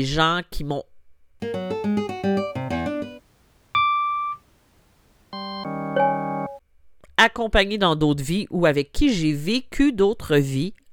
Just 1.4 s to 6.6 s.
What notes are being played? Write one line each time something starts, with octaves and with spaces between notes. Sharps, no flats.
A#3
F#3
A4
G#3
G#4
F#4
G3
D5
C3
E2
D4
B4
D6
G3 C6
D#3 G3 C#4
C#5 G#5